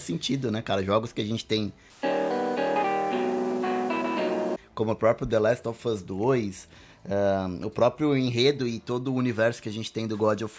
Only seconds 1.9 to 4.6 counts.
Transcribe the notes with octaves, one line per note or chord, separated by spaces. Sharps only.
D#2 D#3 G3 C#4
B3
D#2 D#3 G3 C#4
G#4
G4
C#2 B2 F#3
C#2 B2 F#3 F#4
E4
E4
C2 A#2 F#3 D#4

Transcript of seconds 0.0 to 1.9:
sentido, né, cara? Jogos que a gente tem